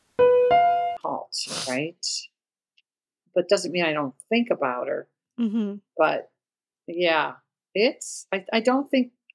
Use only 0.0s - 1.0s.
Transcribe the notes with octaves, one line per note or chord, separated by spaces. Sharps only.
B4
F5